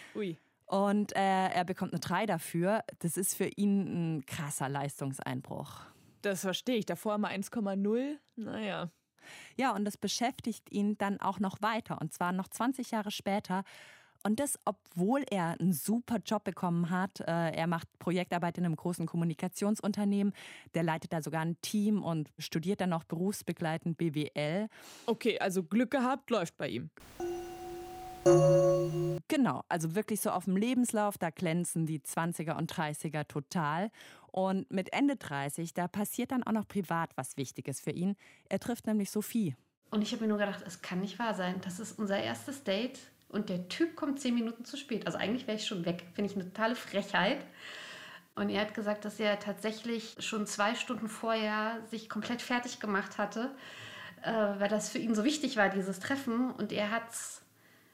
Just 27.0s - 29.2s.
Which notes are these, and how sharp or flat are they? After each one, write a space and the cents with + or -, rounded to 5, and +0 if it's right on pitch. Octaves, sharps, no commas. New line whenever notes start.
F4 -5 F#5 +0
D#3 +0 F4 +0 C#5 +0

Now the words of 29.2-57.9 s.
Genau, also wirklich so auf dem Lebenslauf, da glänzen die 20er und 30er total. Und mit Ende 30, da passiert dann auch noch privat was Wichtiges für ihn. Er trifft nämlich Sophie. Und ich habe mir nur gedacht, es kann nicht wahr sein. Das ist unser erstes Date und der Typ kommt zehn Minuten zu spät. Also eigentlich wäre ich schon weg. Finde ich eine totale Frechheit. Und er hat gesagt, dass er tatsächlich schon zwei Stunden vorher sich komplett fertig gemacht hatte, äh, weil das für ihn so wichtig war, dieses Treffen. Und er hat es